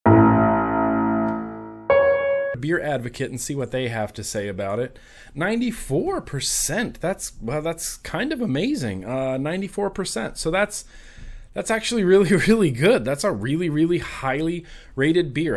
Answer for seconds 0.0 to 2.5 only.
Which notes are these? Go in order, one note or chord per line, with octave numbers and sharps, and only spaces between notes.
A1
C#5